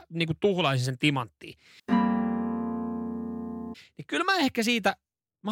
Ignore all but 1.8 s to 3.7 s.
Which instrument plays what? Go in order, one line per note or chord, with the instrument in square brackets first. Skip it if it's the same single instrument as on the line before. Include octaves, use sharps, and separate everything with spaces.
[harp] F2 G3 A#3 C4 B5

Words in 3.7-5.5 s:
niin kyllä mä ehkä siitä, mä